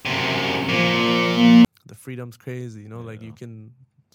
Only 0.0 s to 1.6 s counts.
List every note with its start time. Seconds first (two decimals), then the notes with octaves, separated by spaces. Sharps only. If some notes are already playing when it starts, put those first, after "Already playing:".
0.06 F#2 C3
0.69 A#2 F3
1.37 A#3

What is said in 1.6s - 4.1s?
the freedom's crazy, you know, like you can s-